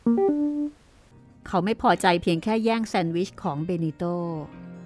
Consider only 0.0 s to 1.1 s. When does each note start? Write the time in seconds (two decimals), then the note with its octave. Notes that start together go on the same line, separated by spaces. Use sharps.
0.06 A#3
0.18 G4
0.29 D4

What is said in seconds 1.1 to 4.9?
เขาไม่พอใจเพียงแค่แย่งแซนด์วิชของเบนิโต